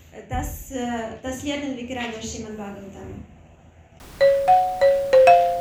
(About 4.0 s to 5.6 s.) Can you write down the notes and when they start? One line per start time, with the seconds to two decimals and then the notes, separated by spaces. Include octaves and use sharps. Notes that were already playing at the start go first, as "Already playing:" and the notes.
4.21 C#5
4.48 F#5
4.81 C#5
5.13 C5
5.27 F5